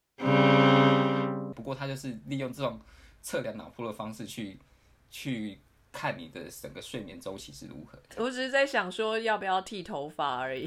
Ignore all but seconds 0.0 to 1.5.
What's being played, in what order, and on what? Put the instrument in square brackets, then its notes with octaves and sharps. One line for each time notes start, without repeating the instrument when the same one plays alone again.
[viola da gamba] C#3 G3 C4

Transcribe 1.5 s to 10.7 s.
不过它就是利用这种测量脑波的方式去去看你的整个睡眠周期是如何的。我只是在想说要不要剃头发而已。